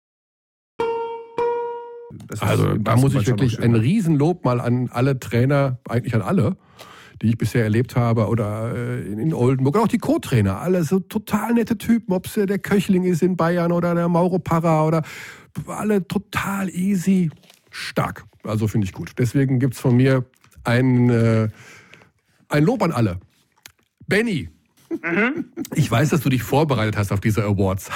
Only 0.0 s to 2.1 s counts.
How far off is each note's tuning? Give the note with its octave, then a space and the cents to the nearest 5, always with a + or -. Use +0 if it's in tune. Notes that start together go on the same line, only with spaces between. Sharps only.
A#4 -20
A#4 +30